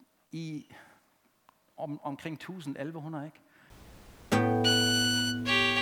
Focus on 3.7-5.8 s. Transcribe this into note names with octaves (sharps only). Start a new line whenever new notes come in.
A2 B3 G5
F#6
G4 C#5